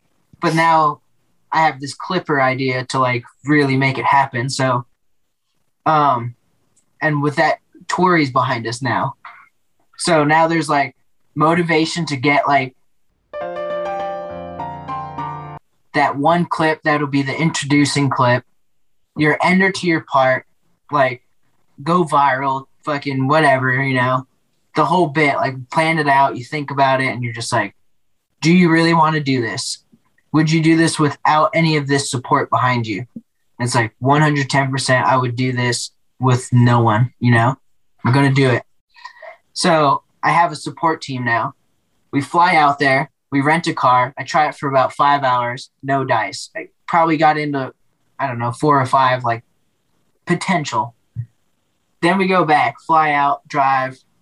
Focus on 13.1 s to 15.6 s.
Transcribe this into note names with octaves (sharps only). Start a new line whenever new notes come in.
D5
F3 C5 F5
D5
F3 D5
D5 G5
F3 D5 G5
F2
D3 F5 A#5
D3 G5 C6
D3 A#5 D6